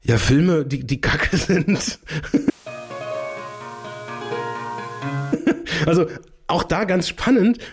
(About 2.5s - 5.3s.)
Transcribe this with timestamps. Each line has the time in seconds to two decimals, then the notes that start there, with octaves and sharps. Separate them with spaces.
2.66 A#2 D#5
2.90 G#3 C#5
3.01 D#5
3.11 A#2 C#5
3.37 G#3
3.61 A#2
3.84 G#3
4.08 A#2
4.21 G#4
4.31 G#3 A#4
4.55 A#2
4.78 G#3
5.02 C#3